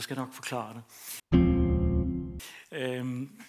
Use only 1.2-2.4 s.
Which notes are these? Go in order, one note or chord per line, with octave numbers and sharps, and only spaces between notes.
D#1 C#2 F3 C4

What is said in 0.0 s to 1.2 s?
skal nok forklare det.